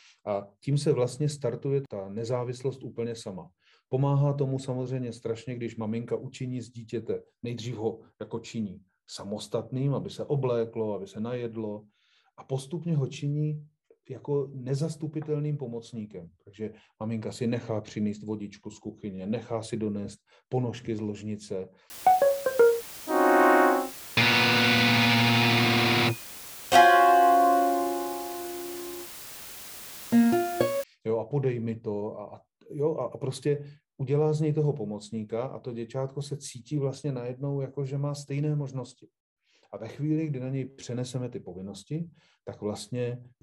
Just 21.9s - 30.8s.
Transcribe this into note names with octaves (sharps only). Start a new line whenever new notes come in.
F#5
C#5
C5
A#4
C4 C#4 D#4 F4 F#4
A#2 B3
C#4 F4 F#4 C5
A#3
F4
C#5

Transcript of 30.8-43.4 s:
jo, a podej mi to a, jo, a, a prostě udělá z něj toho pomocníka a to děťátko se cítí vlastně najednou jako, že má stejné možnosti. A ve chvíli, kdy na něj přeneseme ty povinnosti, tak vlastně